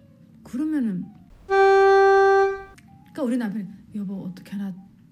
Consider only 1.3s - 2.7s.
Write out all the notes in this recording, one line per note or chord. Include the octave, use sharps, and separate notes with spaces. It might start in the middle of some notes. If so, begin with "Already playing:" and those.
G4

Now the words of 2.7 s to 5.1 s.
그러니까 우리 남편이 여보 어떻게 하나